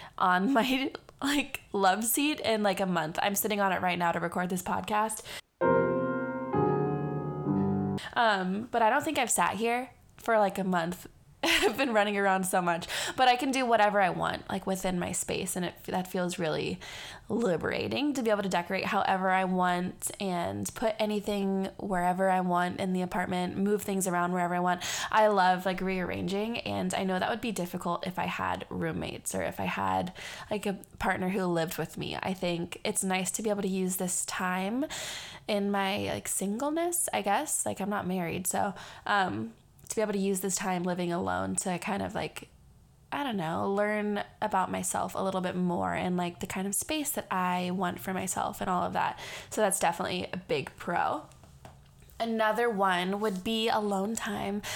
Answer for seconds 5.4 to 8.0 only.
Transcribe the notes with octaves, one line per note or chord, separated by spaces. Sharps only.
E2 C3 F3 A#4 C5
D#2 D3 F#3 G#4
G2 D3 G3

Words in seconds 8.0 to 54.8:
Um, but i don't think i've sat here for like a month I've been running around so much, but I can do whatever I want, like within my space, and it that feels really liberating to be able to decorate however I want and put anything wherever I want in the apartment, move things around wherever I want. I love like rearranging, and I know that would be difficult if I had roommates or if I had like a partner who lived with me. I think it's nice to be able to use this time in my like singleness, I guess. Like I'm not married, so um to be able to use this time living alone to kind of like I don't know, learn about myself a little bit more and like the kind of space that I want for myself and all of that. So that's definitely a big pro. Another one would be alone time.